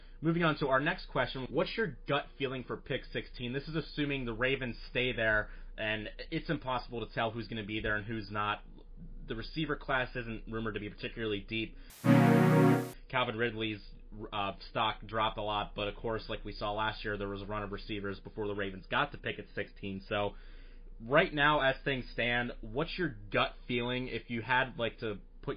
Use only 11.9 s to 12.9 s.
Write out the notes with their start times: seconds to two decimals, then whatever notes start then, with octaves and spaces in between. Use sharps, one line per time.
12.03 B2 D#3 F#3 A#3 C#4